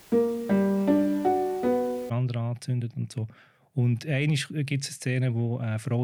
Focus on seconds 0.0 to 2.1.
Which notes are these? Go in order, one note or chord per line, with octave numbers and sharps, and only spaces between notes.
A#3
G3
D4
F#4
B3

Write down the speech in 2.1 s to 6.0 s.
anderen anzündet und so. Und einmal gibt es eine Szene, wo eine Frau